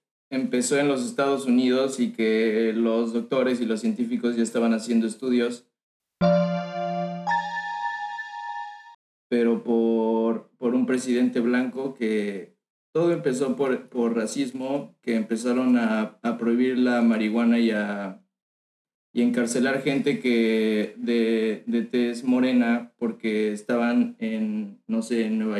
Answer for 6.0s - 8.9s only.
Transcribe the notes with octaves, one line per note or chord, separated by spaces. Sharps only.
F3 D5 F5
G#5 A#5 A6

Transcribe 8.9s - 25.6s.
pero por, por un presidente blanco que todo empezó por, por racismo, que empezaron a, a prohibir la marihuana y a y encarcelar gente que de, de tez morena porque estaban en, no sé, en Nueva